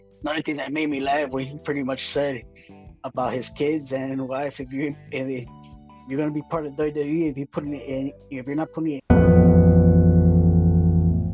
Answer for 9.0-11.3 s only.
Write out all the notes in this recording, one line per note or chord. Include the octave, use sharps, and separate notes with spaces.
A1 F2 B3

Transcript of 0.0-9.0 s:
another thing that made me laugh when he pretty much said about his kids and wife. If you if you're gonna be part of WWE, if you're putting it in, if you're not putting